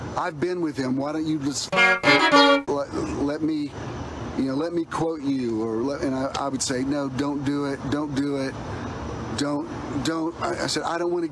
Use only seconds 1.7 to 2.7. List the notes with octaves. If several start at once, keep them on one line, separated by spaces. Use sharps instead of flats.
F#3 A#3
A#2 C#3 D4
D#4 E4 F#4
C#4 A#4